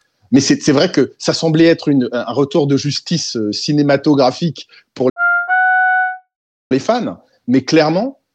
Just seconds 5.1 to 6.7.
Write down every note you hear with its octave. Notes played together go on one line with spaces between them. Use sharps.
F5
F#5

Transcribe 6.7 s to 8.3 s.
les fans, mais clairement,